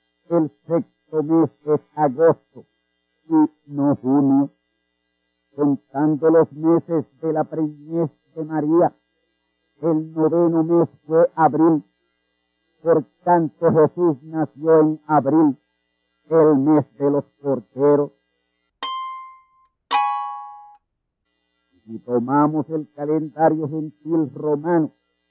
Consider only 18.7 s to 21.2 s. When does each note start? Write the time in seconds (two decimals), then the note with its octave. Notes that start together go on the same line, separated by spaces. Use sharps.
18.83 C6
19.91 G#5 B5 C#6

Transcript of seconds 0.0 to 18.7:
el sexto mes es agosto y no junio. Contando los meses de la preñez de María, el noveno mes fue abril. Por tanto Jesús nació en abril el mes de los porteros.